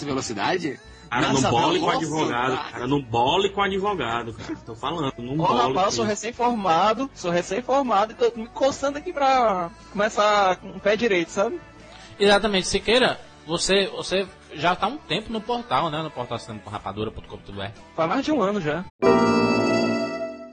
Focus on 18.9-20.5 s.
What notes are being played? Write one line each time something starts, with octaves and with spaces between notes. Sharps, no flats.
A#1 A2 B3 G4 A#4 E5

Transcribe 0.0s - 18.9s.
velocidade? Cara, no Nessa bole com advogado, cara, no bole com advogado, cara. Tô falando, num Ô, bole. rapaz, eu sou recém-formado, sou recém-formado e tô me coçando aqui pra começar com o pé direito, sabe? Exatamente, Siqueira, você, você já tá há um tempo no portal, né? No portal com rapadura.com.br. Faz mais de um ano já.